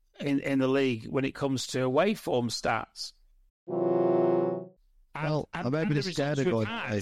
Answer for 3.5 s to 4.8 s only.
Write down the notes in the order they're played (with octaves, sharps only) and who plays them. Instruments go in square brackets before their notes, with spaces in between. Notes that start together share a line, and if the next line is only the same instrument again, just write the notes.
[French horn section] C3 E3 F#3 F4